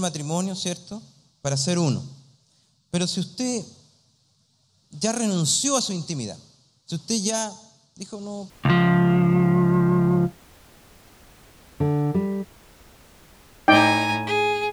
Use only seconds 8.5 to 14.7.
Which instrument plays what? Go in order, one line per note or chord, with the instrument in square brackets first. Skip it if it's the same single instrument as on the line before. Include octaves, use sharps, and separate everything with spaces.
[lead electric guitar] C#2 F3
[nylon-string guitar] D3
G3
[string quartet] A2 G#5 A#5 [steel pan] D#4 D5 G5
[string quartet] G#4